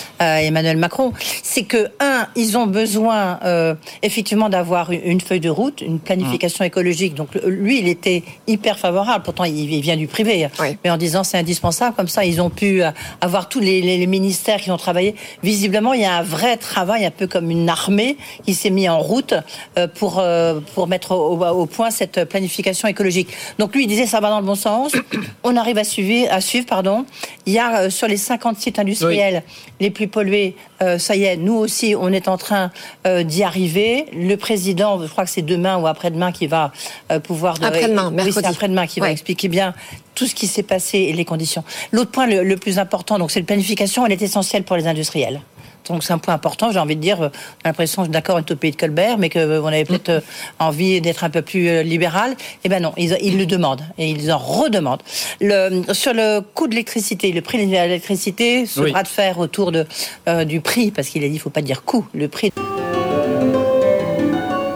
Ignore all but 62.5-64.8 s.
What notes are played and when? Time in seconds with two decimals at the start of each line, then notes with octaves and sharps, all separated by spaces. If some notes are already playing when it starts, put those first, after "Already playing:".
62.57 G4
62.77 F3
62.93 F#4
63.10 D3
63.23 C3
63.41 C4
63.54 C5
63.81 G3
63.99 E3
64.19 D4
64.33 F#5
64.50 C#5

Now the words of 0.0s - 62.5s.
euh, Emmanuel Macron, c'est que un, ils ont besoin euh, effectivement d'avoir une feuille de route, une planification écologique. Donc lui, il était hyper favorable. Pourtant, il vient du privé, mais en disant c'est indispensable. Comme ça, ils ont pu euh, avoir tous les, les, ministères qui ont travaillé. Visiblement, il y a un vrai travail, un peu comme une armée, qui s'est mis en route pour pour mettre au, au, point cette planification écologique. Donc lui, il disait ça va dans le bon sens. On arrive à suivre, à suivre, pardon. Il y a sur les 50 sites industriels les plus pollués, euh, ça y est, nous aussi, on est en train euh, d'y arriver. Le président, je crois que c'est demain ou après-demain qui va euh, pouvoir... Après-demain, mercredi. après-demain qui va expliquer bien tout ce qui s'est passé et les conditions. L'autre point le, le, plus important, donc c'est la planification, elle est essentielle pour les industriels. Donc c'est un point important. J'ai envie de dire, on a l'impression, d'accord, on est au pays de Colbert, mais que vous avez peut-être euh, envie d'être un peu plus euh, libéral. Eh ben non, ils, le demandent et ils en redemandent. Le, sur le coût de l'électricité, le prix de l'électricité, ce bras de fer autour de, euh, du prix, parce qu'il a dit, il ne faut pas dire coût, le prix